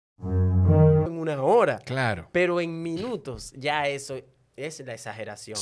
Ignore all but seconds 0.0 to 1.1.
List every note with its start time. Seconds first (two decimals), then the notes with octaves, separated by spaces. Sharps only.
0.22 F#2
0.65 D#3